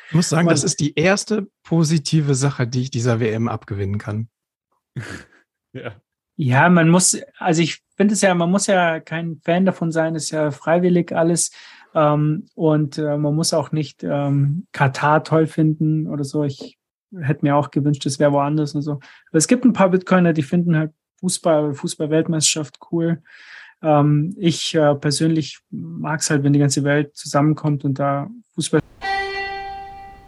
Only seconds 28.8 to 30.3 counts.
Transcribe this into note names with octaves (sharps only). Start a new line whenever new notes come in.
G4